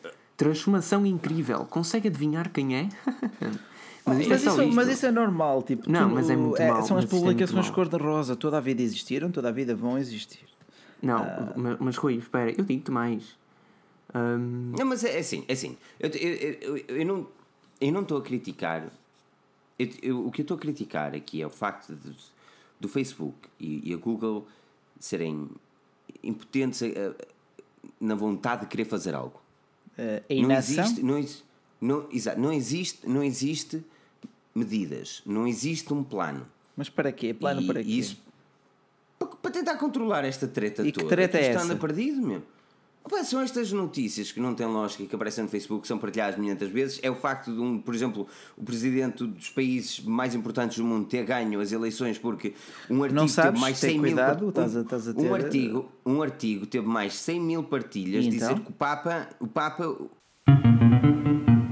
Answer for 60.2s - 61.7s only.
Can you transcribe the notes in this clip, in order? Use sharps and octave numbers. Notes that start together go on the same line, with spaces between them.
C#3
A#2
A#2
B2
D3
D3
A#2